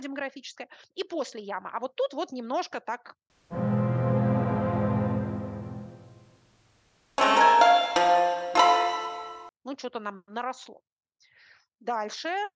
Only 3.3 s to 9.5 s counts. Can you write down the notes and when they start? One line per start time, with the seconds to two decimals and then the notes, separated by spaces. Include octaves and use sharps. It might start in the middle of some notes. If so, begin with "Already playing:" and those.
3.51 E2 G#2 B2 F3 G#3 C4
7.18 G#3 A3 C4 C#4
7.37 A#4 G#5
7.61 F5
7.96 F3
8.55 F4 A4 B5